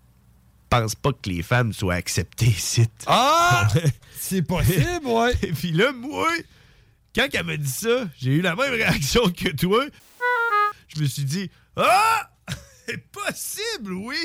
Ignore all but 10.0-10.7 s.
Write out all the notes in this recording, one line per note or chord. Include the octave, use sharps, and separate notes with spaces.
B4
A#4
G#4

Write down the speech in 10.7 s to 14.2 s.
Je me suis dit, ah! C'est possible, oui!